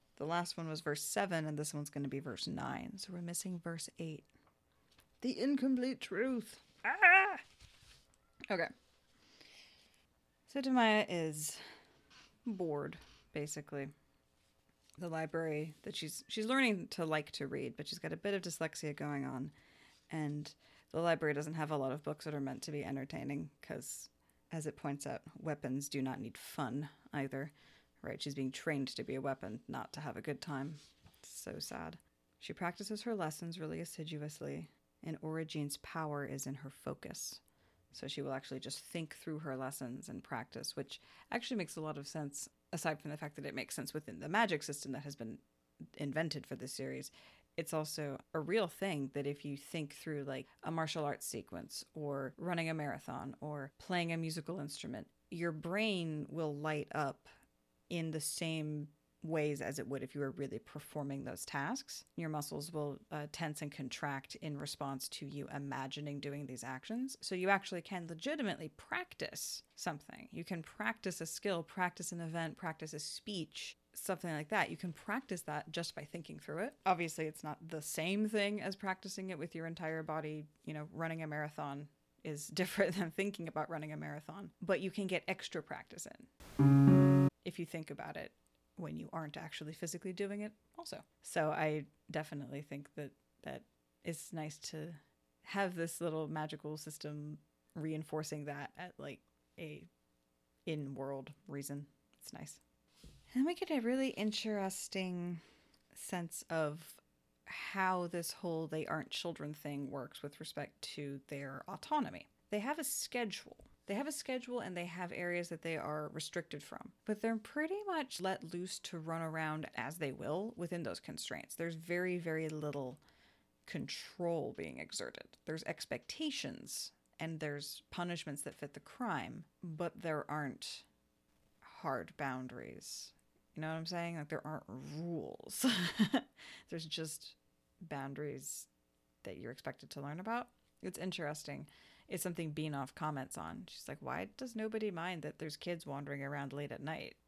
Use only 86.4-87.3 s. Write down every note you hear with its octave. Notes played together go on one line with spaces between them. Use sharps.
C#3
F#3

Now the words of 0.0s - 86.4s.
the last one was verse 7, and this one's going to be verse 9. So, we're missing verse 8. The incomplete truth. Ah! Okay. So, Damaya is bored, basically the library that she's she's learning to like to read, but she's got a bit of dyslexia going on, and the library doesn't have a lot of books that are meant to be entertaining because, as it points out, weapons do not need fun either. Right? She's being trained to be a weapon, not to have a good time. It's so sad. She practices her lessons really assiduously, and orogene's power is in her focus. So she will actually just think through her lessons and practice, which actually makes a lot of sense aside from the fact that it makes sense within the magic system that has been invented for this series. It's also a real thing that if you think through like a martial arts sequence or running a marathon or playing a musical instrument, your brain will light up in the same ways as it would if you were really performing those tasks. Your muscles will uh, tense and contract in response to you imagining doing these actions. So you actually can legitimately practice something. You can practice a skill, practice an event, practice a speech. Something like that. You can practice that just by thinking through it. Obviously, it's not the same thing as practicing it with your entire body. You know, running a marathon is different than thinking about running a marathon, but you can get extra practice in